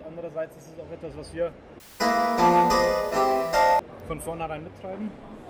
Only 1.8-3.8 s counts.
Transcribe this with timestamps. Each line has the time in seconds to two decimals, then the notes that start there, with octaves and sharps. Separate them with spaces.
2.00 A#3 E4 G#4 B4
2.38 F3 A#3 B3 D4
2.70 G#4 B4 C5 D5 D#5
3.12 E3 C4 G4
3.53 D4 D#4 C5 F5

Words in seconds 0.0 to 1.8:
andererseits ist es auch etwas, was wir